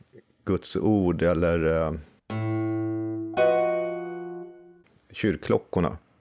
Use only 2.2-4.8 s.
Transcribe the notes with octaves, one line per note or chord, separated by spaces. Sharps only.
A2
F3 F#4 B4 D#5 F#5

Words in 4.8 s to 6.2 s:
kyrkklockorna.